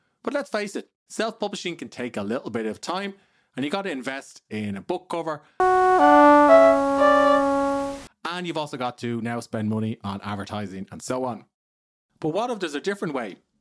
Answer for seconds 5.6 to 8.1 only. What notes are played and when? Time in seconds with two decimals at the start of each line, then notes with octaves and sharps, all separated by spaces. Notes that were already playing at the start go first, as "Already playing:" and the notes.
Already playing: F#4
5.99 D4 F#5
6.49 C#4 E5
6.99 D5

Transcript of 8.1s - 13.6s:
and you've also got to now spend money on advertising and so on. But what if there's a different way?